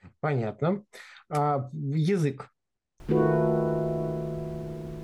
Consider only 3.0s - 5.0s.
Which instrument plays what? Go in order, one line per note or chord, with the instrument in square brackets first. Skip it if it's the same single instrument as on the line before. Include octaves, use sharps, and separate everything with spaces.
[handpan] D#3 A3 D#4 F4 F#4 B4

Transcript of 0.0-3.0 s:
Понятно. А, язык.